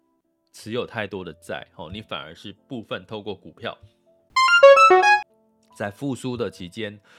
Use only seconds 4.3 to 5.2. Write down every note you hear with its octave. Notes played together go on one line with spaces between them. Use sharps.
C6
F6
C#5
E6
F#4
G#5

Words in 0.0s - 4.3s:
持有太多的债，哈，你反而是部分透过股票，